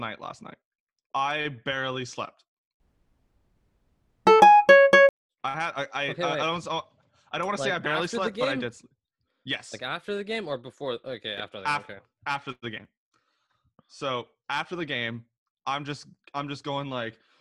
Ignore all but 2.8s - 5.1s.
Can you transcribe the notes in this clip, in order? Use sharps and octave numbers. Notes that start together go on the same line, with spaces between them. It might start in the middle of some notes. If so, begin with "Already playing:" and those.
A4
G#5
C#5
C#5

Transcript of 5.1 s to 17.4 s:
I had I I, Okay, I. I don't oh, I don't want to say I barely slept, but I did. Sleep. Yes, like after the game or before? Okay, after the game. After- okay. after the game. So after the game, I'm just I'm just going like,